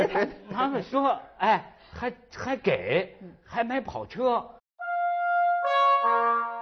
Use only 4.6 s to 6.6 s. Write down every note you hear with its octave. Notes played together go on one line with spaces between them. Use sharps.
F5
C#5
A#3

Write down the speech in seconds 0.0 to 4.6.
他们说，哎，还还给，还买跑车。